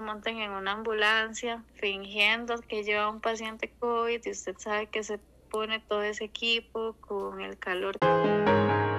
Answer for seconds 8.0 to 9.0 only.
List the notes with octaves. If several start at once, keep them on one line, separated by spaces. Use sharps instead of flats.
E3 G#4 C5
G#3
G#2 A#4 C#5
G#2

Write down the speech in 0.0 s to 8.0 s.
monten en una ambulancia fingiendo que lleva un paciente COVID y usted sabe que se pone todo ese equipo con el calor